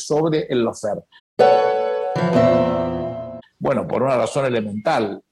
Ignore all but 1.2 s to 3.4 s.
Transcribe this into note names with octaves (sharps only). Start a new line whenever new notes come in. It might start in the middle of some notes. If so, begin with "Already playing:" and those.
A4 B4 C#5 F#5
E3 F3
E2 A#2 C4 E5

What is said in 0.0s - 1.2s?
sobre el lofer?